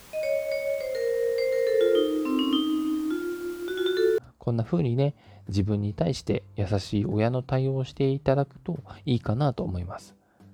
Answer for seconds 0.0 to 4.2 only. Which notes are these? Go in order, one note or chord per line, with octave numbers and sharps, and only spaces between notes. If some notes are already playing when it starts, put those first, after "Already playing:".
D#5
C#5
C#5
C5
A#4
C5
A#4
A4
F4
D#4
C4
C#4
D#4
F4
F#4
F4
F#4
A4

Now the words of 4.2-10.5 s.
こんな風にね、自分に対して優しい親の対応をしていただくといいかなと思います。